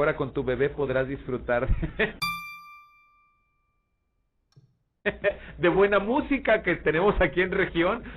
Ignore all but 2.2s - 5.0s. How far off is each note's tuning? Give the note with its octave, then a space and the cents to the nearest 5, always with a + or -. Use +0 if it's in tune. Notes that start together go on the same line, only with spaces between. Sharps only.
D6 +10